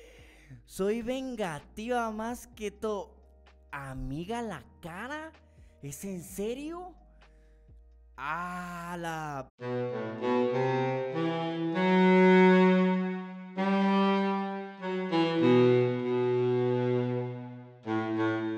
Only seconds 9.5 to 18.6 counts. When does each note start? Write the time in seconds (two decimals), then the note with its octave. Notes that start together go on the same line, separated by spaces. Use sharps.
9.61 B2
9.92 A2
10.22 B2
10.53 C3
11.14 E3
11.75 F#3
13.58 G3
14.81 F#3
15.11 E3
15.42 B2
16.02 B2
17.86 A2
18.16 A2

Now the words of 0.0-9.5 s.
Soy vengativa más que todo. Amiga, la cara. ¿Es en serio? ¡Hala!